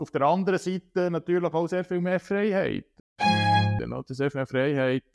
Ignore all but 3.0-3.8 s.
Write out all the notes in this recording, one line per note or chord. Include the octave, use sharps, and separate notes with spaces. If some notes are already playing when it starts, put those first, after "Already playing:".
G#2 F3 G#5